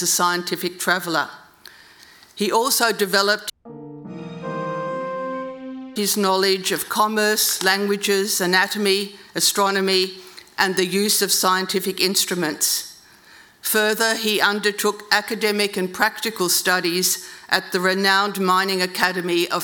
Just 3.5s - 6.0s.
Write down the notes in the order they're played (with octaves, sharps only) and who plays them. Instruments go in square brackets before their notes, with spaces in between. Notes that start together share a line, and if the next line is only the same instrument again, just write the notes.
[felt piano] D3 A#3
[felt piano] B1 [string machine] E3 A#4 D#6
[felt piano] D#3 G3 A#3 [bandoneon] C5
[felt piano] F#3 [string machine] C4
[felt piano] C#7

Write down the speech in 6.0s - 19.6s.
his knowledge of commerce, languages, anatomy, astronomy, and the use of scientific instruments. Further, he undertook academic and practical studies at the renowned Mining Academy of